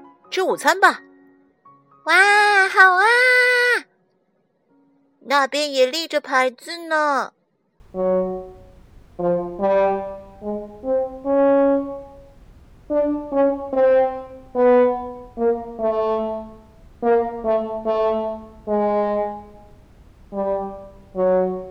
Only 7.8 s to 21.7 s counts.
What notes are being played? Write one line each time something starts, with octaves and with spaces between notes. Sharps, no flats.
F#3
F3
G3
G#3
C4
C#4
D4
C#4
C4
B3
A#3
A3
A#3
A3
A3
G#3
G3
F#3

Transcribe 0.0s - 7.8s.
吃午餐吧。哇，好啊！那边也立着牌子呢，